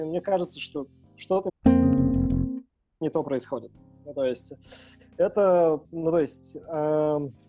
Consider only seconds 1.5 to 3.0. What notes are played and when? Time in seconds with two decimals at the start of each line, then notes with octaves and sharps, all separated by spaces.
1.65 F2 A#3 C4
1.83 C#3
1.98 F1
2.14 F1
2.30 F1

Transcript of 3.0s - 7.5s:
не то происходит. Ну, то есть это, ну, то есть э,